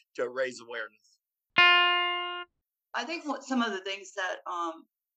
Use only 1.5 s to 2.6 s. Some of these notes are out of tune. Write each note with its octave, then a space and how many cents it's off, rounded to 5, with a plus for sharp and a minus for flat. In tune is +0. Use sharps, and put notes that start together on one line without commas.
F4 +20